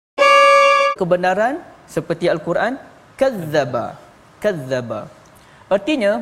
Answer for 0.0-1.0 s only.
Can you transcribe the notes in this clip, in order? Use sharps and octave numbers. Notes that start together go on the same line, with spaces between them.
C#5 D6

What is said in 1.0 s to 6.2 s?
kebenaran seperti Al-Quran kazaba. Kazaba. Artinya